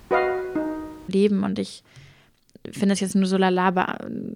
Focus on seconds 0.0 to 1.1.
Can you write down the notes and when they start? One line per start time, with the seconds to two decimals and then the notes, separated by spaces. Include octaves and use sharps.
0.11 F#4 B4 D#5 F5
0.55 D#4